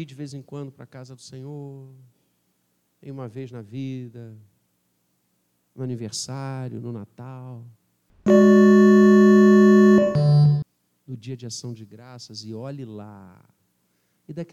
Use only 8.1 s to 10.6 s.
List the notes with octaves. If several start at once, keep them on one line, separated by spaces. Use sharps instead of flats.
G#3 F#4 D5
D3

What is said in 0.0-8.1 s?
de vez em quando para a casa do Senhor, em uma vez na vida, no aniversário, no Natal,